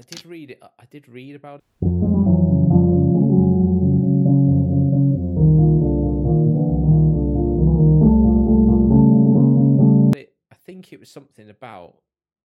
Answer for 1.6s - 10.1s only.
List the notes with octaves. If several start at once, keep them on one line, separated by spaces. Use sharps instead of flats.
F2
F2 G#3
G3
F2 E3 F#3
C#3
F2 F3 G3
C#3
C#3 G#3
A3
F#3 G#3
F2
F2
C#3
C#3
C#3
F2
C#3
C#3
F2
C2 D#3
A#2
C2 D3
A#2
A#2 D#3
A#2
D3 E3
C2
D#3
A#2
C2 D3
A#2
C2 D#3
E3
C2 D#3
C2 G3 A3
A#2
C2 G3 A3
A#2
C#3 G3 A3
C#3
A3
C#3 G#3 A#3
C#3
C#3 G3 A3